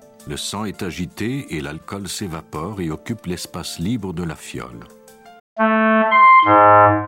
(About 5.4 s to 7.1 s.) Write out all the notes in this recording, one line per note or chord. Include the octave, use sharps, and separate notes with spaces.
A3
C6
G#2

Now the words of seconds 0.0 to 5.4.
Le sang est agité et l'alcool s'évapore et occupe l'espace libre de la fiole.